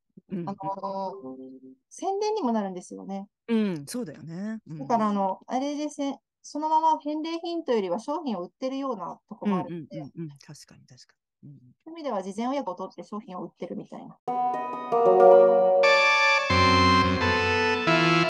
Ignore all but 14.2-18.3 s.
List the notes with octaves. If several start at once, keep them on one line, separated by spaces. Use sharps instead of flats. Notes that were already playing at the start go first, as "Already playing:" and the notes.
B3
D#5
D#6
A#3
F#3
A#3
B5
C#5 D5 A5 D6
F#2 C4 C6
F#2
B3 A4
E3 E4 F4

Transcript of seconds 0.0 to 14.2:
うん、あの、宣伝にもなるんですよね。うん、そうだよね。うん、だから、あの、あれでせ、そのまま返礼品というよりは商品を売ってるようなとこもあるんで、うんうんうん、確かに確かに。うん、そういう意味では、事前予約を取って商品を売ってるみたいな。